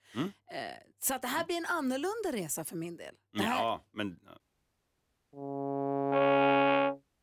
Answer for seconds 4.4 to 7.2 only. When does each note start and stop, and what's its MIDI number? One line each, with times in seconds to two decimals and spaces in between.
5.35 6.93 49
6.13 6.88 61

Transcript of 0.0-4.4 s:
Mm. Eh, så att det här blir en annorlunda resa för min del. Det här, Ja, men...